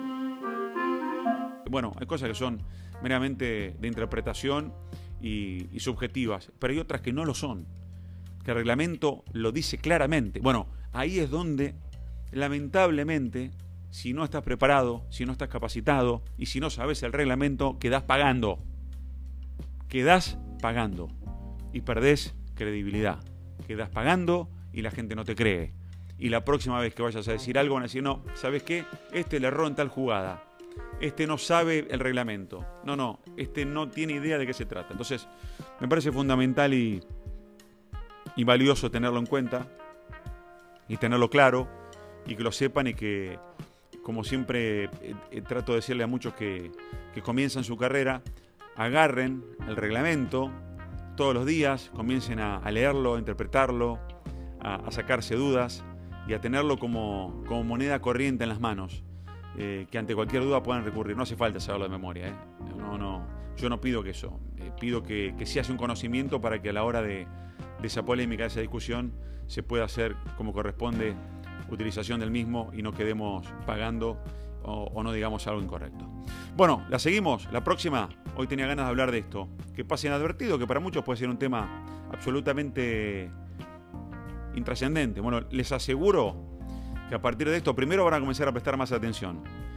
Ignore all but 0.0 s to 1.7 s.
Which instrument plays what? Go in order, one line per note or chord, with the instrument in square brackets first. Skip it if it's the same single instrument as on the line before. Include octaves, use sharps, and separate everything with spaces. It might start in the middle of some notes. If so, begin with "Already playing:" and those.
Already playing: [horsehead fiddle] C4
[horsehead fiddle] A#3 [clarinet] G4
[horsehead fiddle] C4 [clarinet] F4
[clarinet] D#4
[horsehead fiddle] C4 [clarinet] F4
[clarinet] A#3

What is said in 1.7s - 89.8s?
Bueno, hay cosas que son meramente de interpretación y, subjetivas, pero hay otras que no lo son, que el reglamento lo dice claramente. Bueno, ahí es donde, lamentablemente, si no estás preparado, si no estás capacitado y si no sabes el reglamento, quedás pagando. Quedás pagando y perdés credibilidad. Quedás pagando y la gente no te cree. Y la próxima vez que vayas a decir algo van a decir, no, ¿sabes qué? Este le erró en tal jugada este no sabe el reglamento. No, no, este no tiene idea de qué se trata. Entonces, me parece fundamental y, valioso tenerlo en cuenta y tenerlo claro y que lo sepan y que, como siempre eh, eh, trato de decirle a muchos que, que comienzan su carrera, agarren el reglamento todos los días, comiencen a, leerlo, a interpretarlo, a, sacarse dudas y a tenerlo como moneda corriente en las manos. Eh, que ante cualquier duda puedan recurrir. No hace falta saberlo de memoria. ¿eh? No, no, yo no pido que eso. Eh, pido que, que hace un conocimiento para que a la hora de, esa polémica, de esa discusión, se pueda hacer como corresponde utilización del mismo y no quedemos pagando o, no digamos algo incorrecto. Bueno, la seguimos. La próxima, hoy tenía ganas de hablar de esto. Que pase inadvertido, que para muchos puede ser un tema absolutamente intrascendente. Bueno, les aseguro que a partir de esto primero van a comenzar a prestar más atención